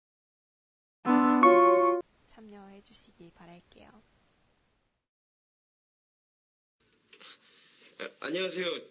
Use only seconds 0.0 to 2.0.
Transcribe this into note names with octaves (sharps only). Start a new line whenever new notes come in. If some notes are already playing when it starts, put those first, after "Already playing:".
B3 D4 C6 E6
F4 F#4 C#5 C6 C#6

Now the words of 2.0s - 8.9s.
참여해 주시기 바랄게요. 아, 안녕하세요.